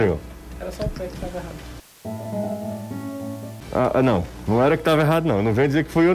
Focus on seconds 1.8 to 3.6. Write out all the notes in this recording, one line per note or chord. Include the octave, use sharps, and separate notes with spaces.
A2 E5
D5
E5
G#3
F#5
E5
A2
D5
C#4 C#5
A2
D5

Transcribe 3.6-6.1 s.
Ah, ah, não, não era que tava errado não, não vem dizer que fui eu